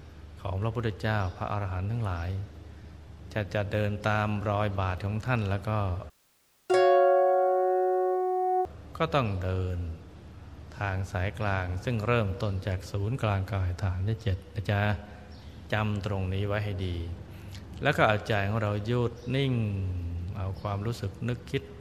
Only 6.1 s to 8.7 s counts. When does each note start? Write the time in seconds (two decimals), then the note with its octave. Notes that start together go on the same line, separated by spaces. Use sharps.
6.70 F#4 C#5 F5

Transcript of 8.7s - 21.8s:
ก็ต้องเดินทางสายกลางซึ่งเริ่มต้นจากศูนย์กลางกายฐานที่เจ็ดนะจ๊ะจำตรงนี้ไว้ให้ดีแล้วก็เอาใจของเราหยุดนิ่งเอาความรู้สึกนึกคิด